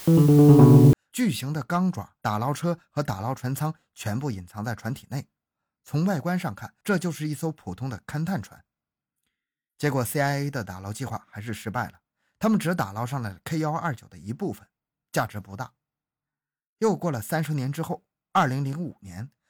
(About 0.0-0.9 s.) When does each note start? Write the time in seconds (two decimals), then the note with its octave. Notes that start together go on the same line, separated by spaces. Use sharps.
0.08 E3
0.17 D3
0.28 D3
0.39 D3
0.49 C#3
0.59 B2